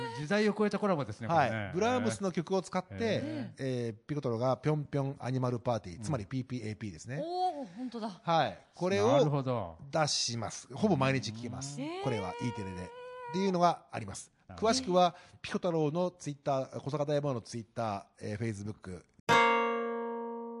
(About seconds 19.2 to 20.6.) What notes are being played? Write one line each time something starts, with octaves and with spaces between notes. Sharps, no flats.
A#3 C5 C#5